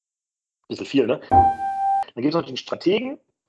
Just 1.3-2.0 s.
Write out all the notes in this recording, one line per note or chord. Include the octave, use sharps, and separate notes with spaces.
G5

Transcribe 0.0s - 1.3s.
Bisschen viel, ne?